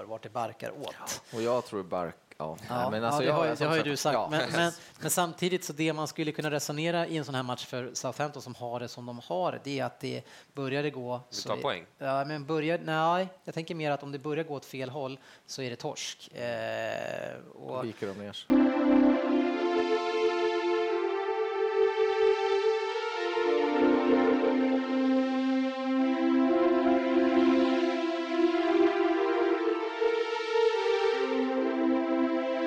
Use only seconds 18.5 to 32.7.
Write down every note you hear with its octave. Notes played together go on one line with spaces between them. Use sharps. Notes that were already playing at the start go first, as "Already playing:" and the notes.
Already playing: C4 D4 E4
F4
A4
A4
G4
A4
A4
G4
A4
A4
A#4
F4
D4
C4
C4
E4
F4
E4
E4
F4
G4
G4
A#4
A4
A#4
A4
G4
C4
E4
E4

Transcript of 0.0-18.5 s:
vart det barkar åt. Och jag tror Bark... Ja, Ja, men alltså, ja, det har, jag- det har ju du sagt. ja. Men, men, men samtidigt så det man skulle kunna resonera i en sån här match för Southampton som har det som de har, det är att det börjar det gå... Du tar poäng? Ja, men börjar, nej, jag tänker mer att om det börjar gå åt fel håll så är det torsk. Eh, och, viker de ner.